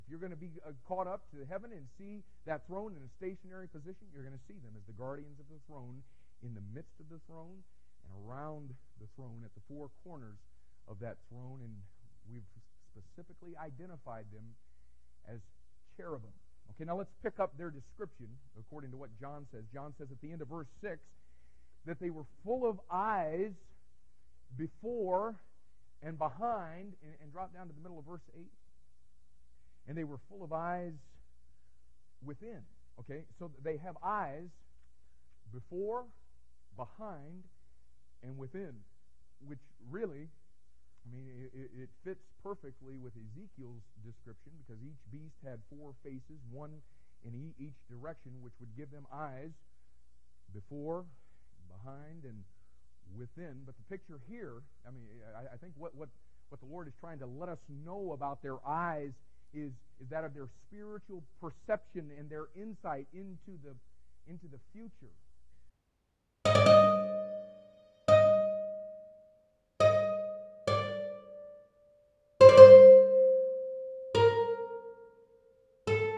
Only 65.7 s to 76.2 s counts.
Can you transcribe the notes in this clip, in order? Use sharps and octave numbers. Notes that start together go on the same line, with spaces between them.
D#5
D5
D#5
D#5
D#5
D5
C5
D5
C5
A#4
A4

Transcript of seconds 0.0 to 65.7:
If you're going to be uh, caught up to heaven and see that throne in a stationary position, you're going to see them as the guardians of the throne in the midst of the throne and around the throne at the four corners of that throne. And we've specifically identified them as cherubim. Okay, now let's pick up their description according to what John says. John says at the end of verse 6 that they were full of eyes before and behind, and, and drop down to the middle of verse 8. And they were full of eyes within. Okay, so they have eyes before, behind, and within, which really I mean, it, it, fits perfectly with Ezekiel's description because each beast had four faces, one in each direction, which would give them eyes before, behind, and within. But the picture here, I mean, I, I think what, what, what the Lord is trying to let us know about their eyes is, is that of their spiritual perception and their insight into the, into the future